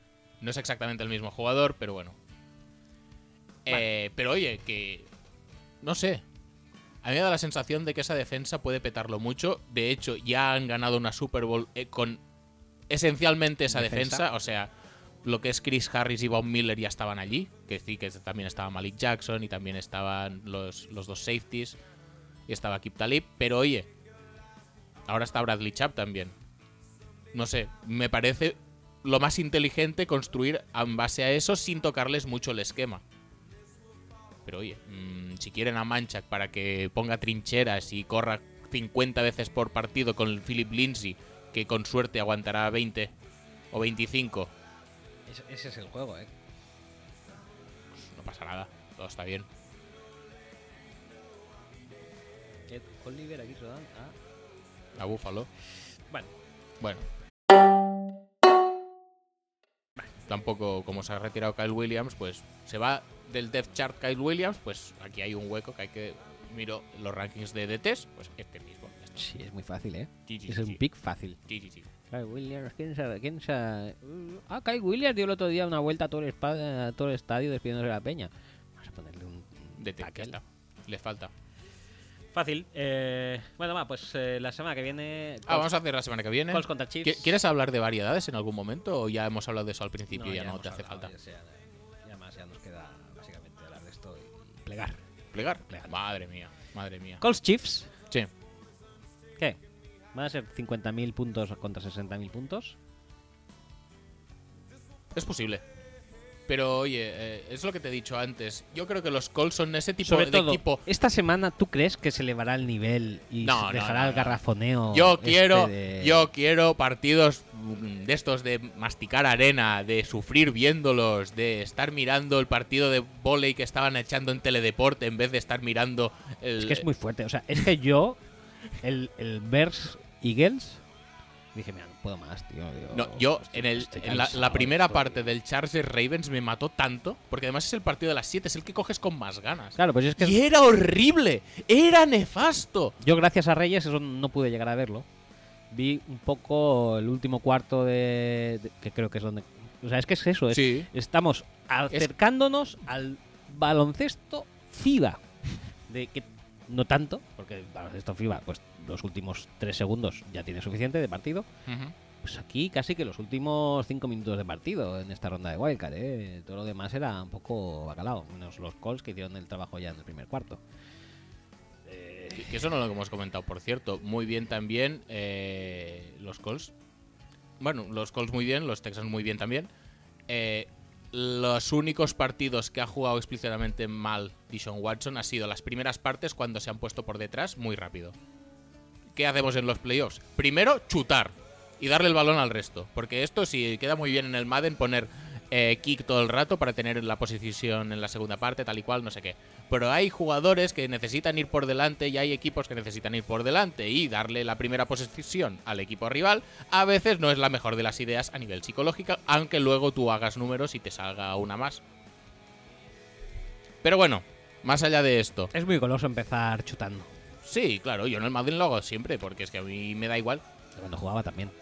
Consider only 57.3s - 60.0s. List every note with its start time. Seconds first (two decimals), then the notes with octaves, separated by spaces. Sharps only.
57.50 G3
58.43 F#4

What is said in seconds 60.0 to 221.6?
tampoco como se ha retirado Kyle Williams, pues se va del depth chart Kyle Williams, pues aquí hay un hueco que hay que miro los rankings de DTs, pues este mismo. sí, es muy fácil, eh. Sí, sí, es sí, un pick fácil. Kyle Williams, ¿quién se, quién se- uh, Ah, Kyle Williams dio el otro día una vuelta a todo el, espa- a todo el estadio despidiéndose de la peña. Vamos a ponerle un DT, ya está. Le falta. Fácil. Eh, bueno, va, pues eh, la semana que viene. Ah, vamos a hacer la semana que viene. Colts contra Chiefs. ¿Qui- ¿Quieres hablar de variedades en algún momento o ya hemos hablado de eso al principio y ya, no te hace hablado, falta? Ya, ya más, ya nos queda básicamente hablar de esto y plegar. ¿Plegar? Plegar. Madre mía, madre mía. Colts Chiefs, Sí, ¿qué? ¿Van a ser 50.000 puntos contra 60.000 puntos? es posible. Pero oye, eh, es lo que te he dicho antes. Yo creo que los Colts son ese tipo Sobre de todo, equipo. esta semana, ¿tú crees que se elevará el nivel y No, se dejará no, el garrafoneo? Yo este quiero, de- yo quiero partidos mm, de estos de masticar arena, de sufrir viéndolos, de estar mirando el partido de volei que estaban echando en teledeporte en vez de estar mirando el. Es que es muy fuerte. O sea, es que yo, el, el Bears Eagles, dije, mira, no puedo más, tío. Digo, No, yo en, el, en la, cansado la de primera parte tío. del Chargers Ravens me mató tanto, porque además es el partido de las 7, es el que coges con más ganas. Claro, pues es que Y era horrible, era nefasto. yo, gracias a Reyes, eso no pude llegar a verlo. Vi un poco el último cuarto de, de- que creo que es donde. O sea, es que es eso. es- Sí. Estamos acercándonos al baloncesto FIBA. De que no tanto, porque baloncesto FIBA, pues los últimos tres segundos ya tiene suficiente de partido. Pues aquí casi que los últimos cinco minutos de partido en esta ronda de Wildcard, ¿eh? Todo lo demás era un poco bacalao, menos los Colts que hicieron el trabajo ya en el primer cuarto. Que que eso no lo hemos comentado, por cierto. Muy bien también eh, los Colts. Bueno, los Colts muy bien, los Texans muy bien también. Eh, los únicos partidos que ha jugado explícitamente mal Dishon Watson ha sido las primeras partes cuando se han puesto por detrás muy rápido. ¿Qué hacemos en los playoffs? Primero, chutar y darle el balón al resto. Porque esto sí queda muy bien en el Madden poner eh, kick todo el rato para tener la posición en la segunda parte, tal y cual, no sé qué. Pero hay jugadores que necesitan ir por delante y hay equipos que necesitan ir por delante y darle la primera posición al equipo rival. A veces no es la mejor de las ideas a nivel psicológico, aunque luego tú hagas números y te salga una más. Pero bueno, más allá de esto. Es muy goloso empezar chutando. Sí, claro, yo en el Madden lo hago siempre porque es que a mí me da igual. Cuando jugaba también.